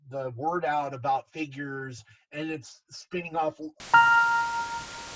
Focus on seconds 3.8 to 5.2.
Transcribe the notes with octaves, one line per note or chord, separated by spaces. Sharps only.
A#5 F6